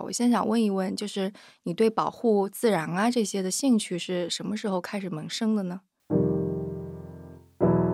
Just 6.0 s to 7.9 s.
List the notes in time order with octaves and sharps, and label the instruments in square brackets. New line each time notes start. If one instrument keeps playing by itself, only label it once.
[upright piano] F2 C3 D#3 G3
E2 B2 F#3 B3 E4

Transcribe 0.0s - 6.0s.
我先想问一问，就是你对保护自然啊这些的兴趣是什么时候开始萌生的呢？